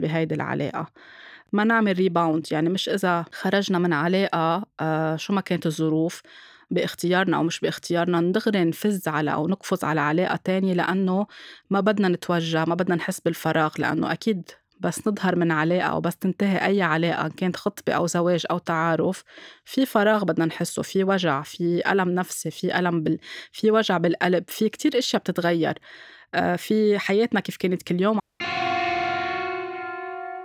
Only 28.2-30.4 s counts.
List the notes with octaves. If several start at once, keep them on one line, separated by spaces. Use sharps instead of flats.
F4 F#4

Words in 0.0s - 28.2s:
بهيدي العلاقة. ما نعمل ريباوند يعني مش إذا خرجنا من علاقة آه شو ما كانت الظروف باختيارنا أو مش باختيارنا ندغري نفز على أو نقفز على علاقة تانية لأنه ما بدنا نتوجع ما بدنا نحس بالفراغ لأنه أكيد بس نظهر من علاقة أو بس تنتهي أي علاقة كانت خطبة أو زواج أو تعارف في فراغ بدنا نحسه في وجع في ألم نفسي في ألم بال... في وجع بالقلب في كتير أشياء بتتغير. آه، في حياتنا كيف كانت كل يوم